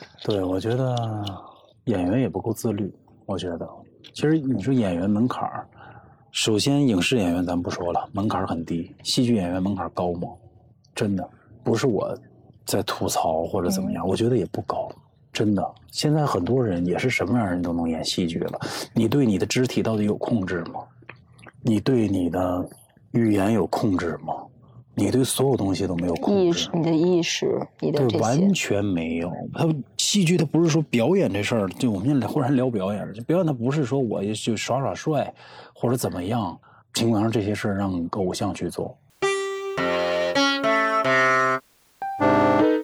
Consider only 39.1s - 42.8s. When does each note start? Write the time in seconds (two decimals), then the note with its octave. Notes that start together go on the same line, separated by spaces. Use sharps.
39.22 G4
39.77 F2
40.35 C#4
40.64 A3
41.04 C3
42.02 G5
42.20 G#2 C3 D4
42.59 D#4 A4 B4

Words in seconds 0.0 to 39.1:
对，我觉得演员也不够自律，我觉得。其实你说演员门槛儿，首先影视演员咱不说了，门槛很低。戏剧演员门槛高吗？真的不是我在吐槽或者怎么样，我觉得也不高。真的，现在很多人也是什么样人都能演戏剧了。你对你的肢体到底有控制吗？你对你的语言有控制吗？你对所有东西都没有控制，你的意识，你的对完全没有。他戏剧，他不是说表演这事儿，就我们现在忽然聊表演，就表演他不是说我就耍耍帅或者怎么样，尽管上这些事儿让偶像去做。